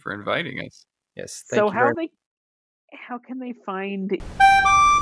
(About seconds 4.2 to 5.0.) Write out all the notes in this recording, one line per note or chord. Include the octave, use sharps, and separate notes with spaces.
G5
D6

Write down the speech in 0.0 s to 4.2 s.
for inviting us. Yes. Thank so, you how very- they how can they find